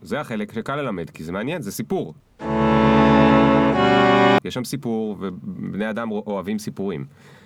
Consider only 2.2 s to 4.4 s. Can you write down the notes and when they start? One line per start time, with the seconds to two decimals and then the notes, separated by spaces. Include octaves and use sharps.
2.44 D2 C#3 E3 A3 C#4
3.76 B2 G3 C#4 F#4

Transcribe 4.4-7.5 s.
יש שם סיפור, ובני אדם אוהבים סיפורים.